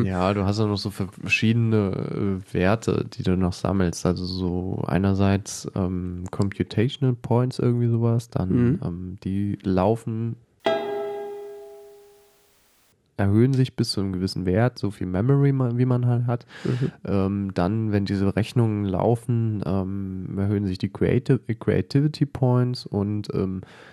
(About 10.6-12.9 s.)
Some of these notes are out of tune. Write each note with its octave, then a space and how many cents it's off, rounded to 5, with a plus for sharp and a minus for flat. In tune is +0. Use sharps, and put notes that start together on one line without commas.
G#4 -35 E5 +0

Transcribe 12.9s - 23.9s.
erhöhen sich bis zu einem gewissen Wert, so viel Memory, wie man halt hat. Mhm. Ähm, dann, wenn diese Rechnungen laufen, ähm, erhöhen sich die Creative, Creativity Points und ähm,